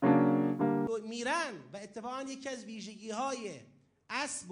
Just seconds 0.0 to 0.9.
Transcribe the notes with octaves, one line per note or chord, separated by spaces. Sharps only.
C#3 F#3 A#3 D4
D3 G3 A#3